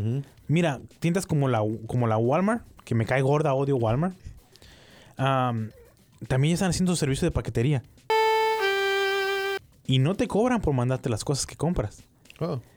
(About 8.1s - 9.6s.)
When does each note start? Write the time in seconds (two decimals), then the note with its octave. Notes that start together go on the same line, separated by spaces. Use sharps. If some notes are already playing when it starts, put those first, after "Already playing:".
Already playing: A4
8.61 G4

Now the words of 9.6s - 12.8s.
Y no te cobran por mandarte las cosas que compras. Oh.